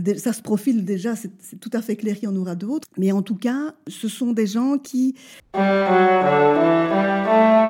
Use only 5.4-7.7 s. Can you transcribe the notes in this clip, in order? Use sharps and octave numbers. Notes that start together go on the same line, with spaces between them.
G3
F#3
D3
E3
G3
A3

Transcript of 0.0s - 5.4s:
Ça se profile déjà, c'est tout à fait clair qu'il y en aura d'autres. Mais en tout cas, ce sont des gens qui,